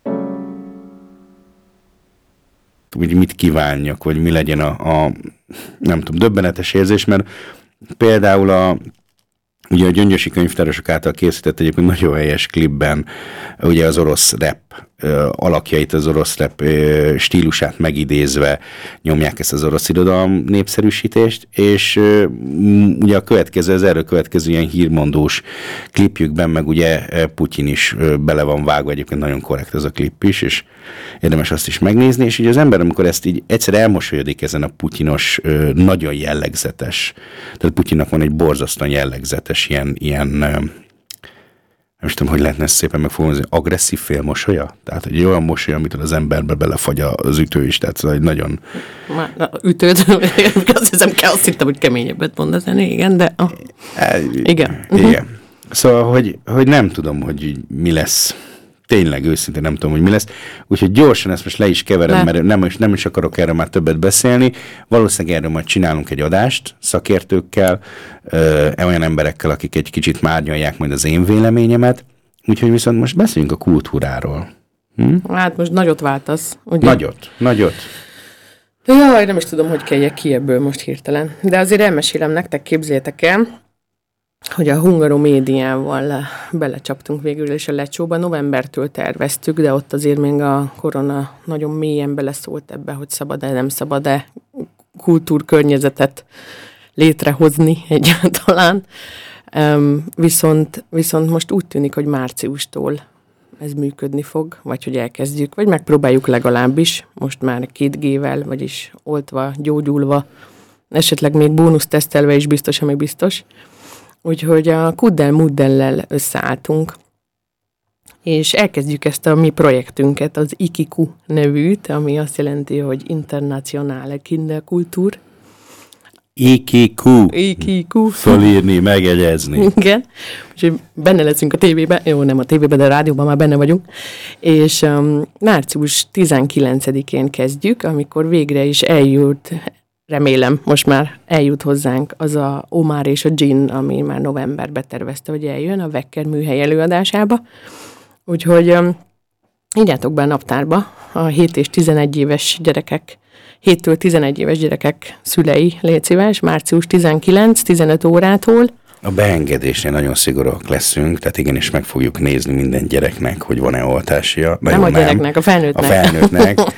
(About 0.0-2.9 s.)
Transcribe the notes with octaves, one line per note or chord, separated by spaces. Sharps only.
C#3 F#3 G3 A3 C#4